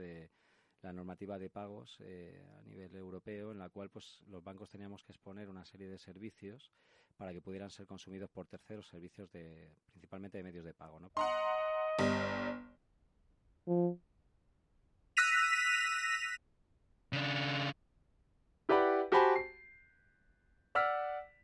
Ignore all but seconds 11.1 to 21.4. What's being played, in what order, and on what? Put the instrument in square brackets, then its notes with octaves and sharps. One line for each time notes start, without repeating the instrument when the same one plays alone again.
[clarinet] D#5 [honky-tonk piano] F#5 A#5 C6
[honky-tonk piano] G1 G3
[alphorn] F3
[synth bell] E6 F#6 A#6 B6 D#7 F7
[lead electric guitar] C#3 D4
[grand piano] E4 G4 B4 D5 F#5 B5
F#4 G4 C5 G#5 A5 B5
C7
D5 F#5 E6 F6 B6